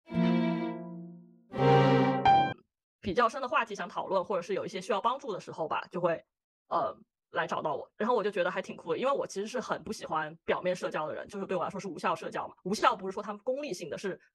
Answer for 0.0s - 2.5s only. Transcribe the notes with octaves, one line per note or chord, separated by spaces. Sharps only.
F3 A#3 E4
C#3 G3 C4 G4 A#4
G5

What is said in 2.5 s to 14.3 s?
比较深的话题想讨论，或者是有一些需要帮助的时候吧，就会呃来找到我，然后我就觉得还挺酷的，因为我其实是很不喜欢表面社交的人，就是对我来说是无效社交嘛。无效不是说他们功利性的，是